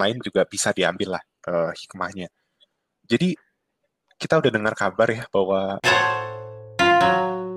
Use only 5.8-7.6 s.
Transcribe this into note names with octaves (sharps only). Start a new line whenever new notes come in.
A2 G#4 A4 C5 C#5 F#5
F4
F#3